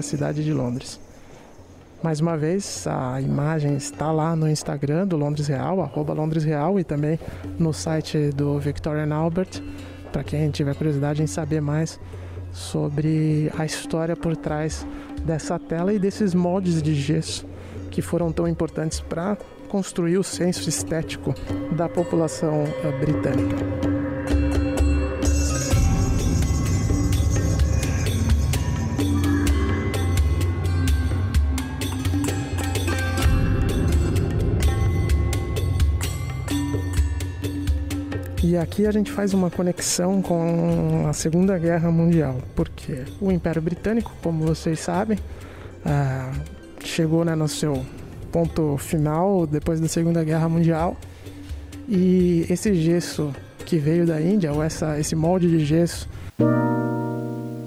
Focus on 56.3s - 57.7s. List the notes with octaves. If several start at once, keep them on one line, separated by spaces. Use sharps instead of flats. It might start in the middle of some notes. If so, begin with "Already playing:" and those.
B2 A#3 D#4 A#4 D5